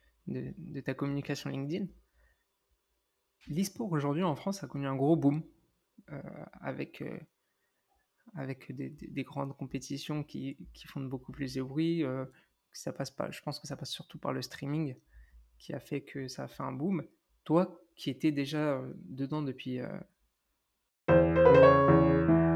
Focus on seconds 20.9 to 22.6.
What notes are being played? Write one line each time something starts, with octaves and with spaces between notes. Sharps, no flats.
E2 C5
C5
B4
C#3
C5
C#5
E2
E3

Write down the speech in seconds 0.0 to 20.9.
de, ta communication LinkedIn. L'e-sport aujourd'hui en France a connu un gros boom euh, avec avec des, des, grandes compétitions qui, qui font beaucoup plus de bruit. ça passe pas, je pense que ça passe surtout par le streaming qui a fait que ça a fait un boom. Toi, qui étais déjà dedans depuis